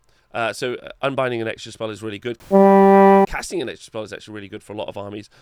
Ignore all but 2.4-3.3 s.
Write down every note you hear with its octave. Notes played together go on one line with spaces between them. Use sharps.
G3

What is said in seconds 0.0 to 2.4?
uh, so uh, unbinding an extra spell is really good.